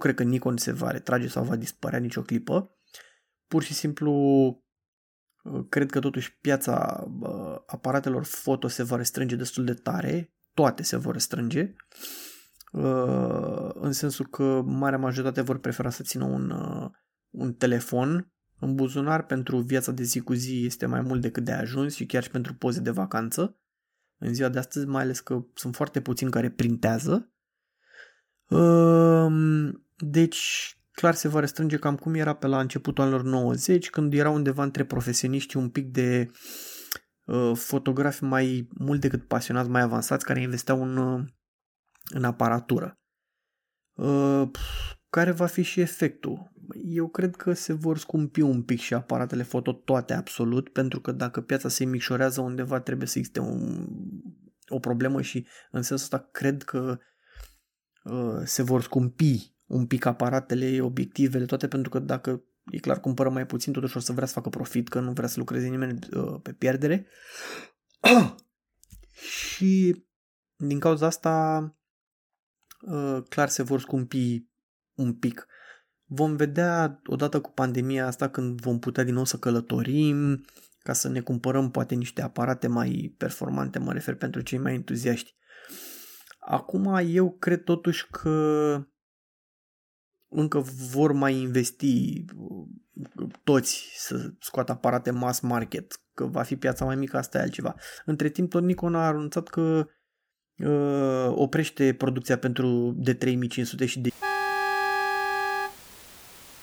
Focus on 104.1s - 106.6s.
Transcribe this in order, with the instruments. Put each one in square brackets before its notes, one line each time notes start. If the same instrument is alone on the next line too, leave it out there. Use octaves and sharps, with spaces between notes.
[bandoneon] G4 G#5